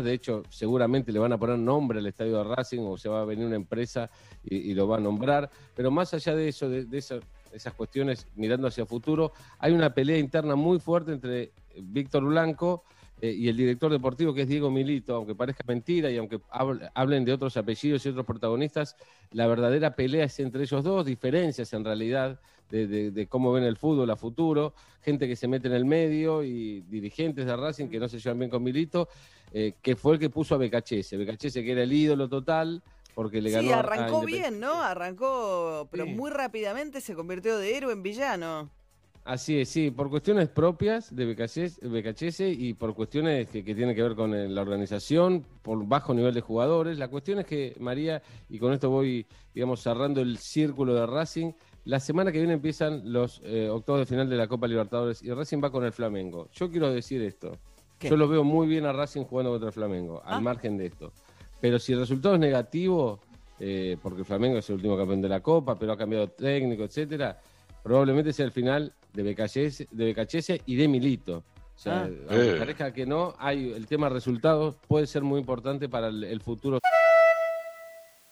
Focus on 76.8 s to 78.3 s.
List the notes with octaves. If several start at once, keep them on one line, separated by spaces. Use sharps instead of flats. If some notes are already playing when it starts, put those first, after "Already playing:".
F#5
E5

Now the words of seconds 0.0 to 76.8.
De hecho, seguramente le van a poner nombre al estadio de Racing o se va a venir una empresa y, lo va a nombrar. Pero más allá de eso, de, de esa- esas cuestiones, mirando hacia el futuro, hay una pelea interna muy fuerte entre Víctor Blanco eh, y el director deportivo que es Diego Milito, aunque parezca mentira y aunque hable- hablen de otros apellidos y otros protagonistas, la verdadera pelea es entre ellos dos, diferencias en realidad de, de- de cómo ven el fútbol a futuro, gente que se mete en el medio y dirigentes de Racing que no se llevan bien con Milito, eh, que fue el que puso a Becachese, Becachese que era el ídolo total porque le Sí, ganó a arrancó bien, ¿no? Arrancó, pero Sí. muy rápidamente se convirtió de héroe en villano. Así es, sí, por cuestiones propias de Becachese y por cuestiones que, que tienen que ver con eh, la organización, por bajo nivel de jugadores. La cuestión es que, María, y con esto voy, digamos, cerrando el círculo de Racing, la semana que viene empiezan los eh, octavos de final de la Copa Libertadores y Racing va con el Flamengo. Yo quiero decir esto. ¿Qué? Yo lo veo muy bien a Racing jugando contra el Flamengo, Ah. al margen de esto. Pero si el resultado es negativo, eh, porque el Flamengo es el último campeón de la Copa, pero ha cambiado técnico, etcétera, probablemente sea el final de Becachese, de Becachese y de Milito. O sea, Ah. aunque Eh. parezca que no, hay el tema resultados puede ser muy importante para el, el futuro